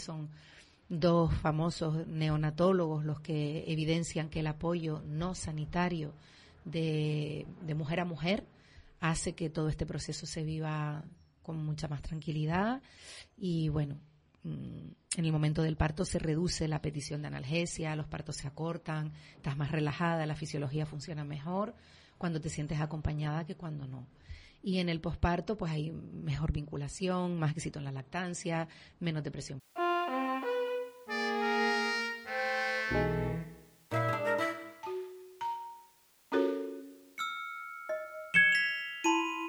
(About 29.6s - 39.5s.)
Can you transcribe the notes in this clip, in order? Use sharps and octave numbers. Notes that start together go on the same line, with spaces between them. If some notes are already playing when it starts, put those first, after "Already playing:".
F4
C4
B4
A#3 G#4 D5
A#4
A3 C5 G5
B1 E3 G#3 A4
A#2 E4 E5 F5
G#3 D4
A#4
E4 E5
F#4 A5
A#5
C#4 F4 F#4 A4 A#4 C#5
E6 F6 C#7
D#5
G#6 C#7 E7 G7
B6 F7
E4 A5 B5 C6 D#7